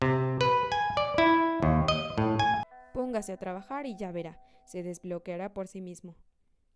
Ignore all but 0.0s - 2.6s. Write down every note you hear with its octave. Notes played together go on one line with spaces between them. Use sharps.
C3
B4
G#5
D5
E4
D#2
D#5
A2
G#5